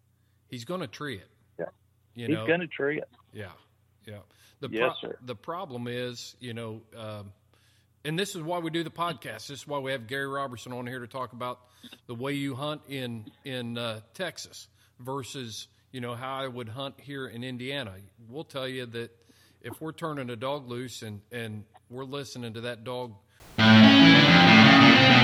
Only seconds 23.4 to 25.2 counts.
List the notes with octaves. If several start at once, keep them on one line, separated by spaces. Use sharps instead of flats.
A2
C#4
E3
D3
F2
A2
C#3
A#2
C4
B2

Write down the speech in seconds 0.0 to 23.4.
he's going to tree it. Yeah, you know he's going to tree it. Yeah, yeah. The yes, pro- sir. The problem is, you know, um, and this is why we do the podcast. This is why we have Gary Robertson on here to talk about the way you hunt in in uh, Texas versus you know how I would hunt here in Indiana. We'll tell you that if we're turning a dog loose and, and we're listening to that dog